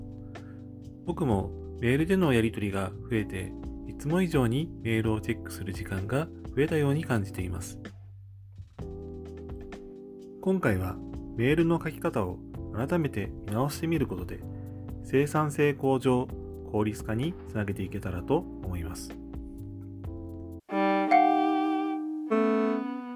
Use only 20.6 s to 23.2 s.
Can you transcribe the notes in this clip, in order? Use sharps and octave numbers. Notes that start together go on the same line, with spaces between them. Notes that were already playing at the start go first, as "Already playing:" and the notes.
G3 D#4
G4 F5 F#5
A3 B3 C#4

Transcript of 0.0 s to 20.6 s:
僕もメールでのやり取りが増えていつも以上にメールをチェックする時間が増えたように感じています。今回はメールの書き方を改めて見直してみることで生産性向上、効率化につなげていけたらと思います。